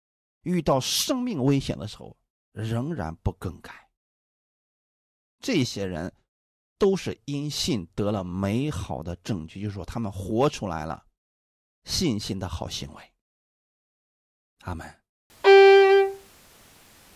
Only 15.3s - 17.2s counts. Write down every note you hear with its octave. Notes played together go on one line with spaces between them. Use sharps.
G4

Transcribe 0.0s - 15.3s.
遇到生命危险的时候仍然不更改。这些人都是因信得了美好的证据，就是说他们活出来了信心的好行为。阿门。